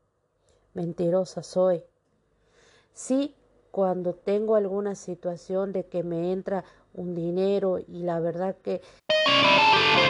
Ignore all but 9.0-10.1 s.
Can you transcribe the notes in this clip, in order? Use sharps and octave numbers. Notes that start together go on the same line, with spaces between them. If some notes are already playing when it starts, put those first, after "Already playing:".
D#5
C#4 D5
E4 D5
G#4 A5
G4 A4
C#2 C5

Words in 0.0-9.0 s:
Mentirosa soy. Sí, cuando tengo alguna situación de que me entra un dinero y la verdad que,